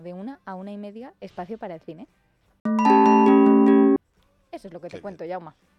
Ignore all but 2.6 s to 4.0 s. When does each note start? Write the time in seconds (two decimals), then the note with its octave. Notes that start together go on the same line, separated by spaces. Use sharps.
2.65 A3
2.79 B5
2.85 C#4 G4 A5
3.06 A3 B5
3.26 C#4 G4
3.46 A3
3.67 C#4 G4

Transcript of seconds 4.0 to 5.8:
Eso es lo que Qué te cuento, Yauma.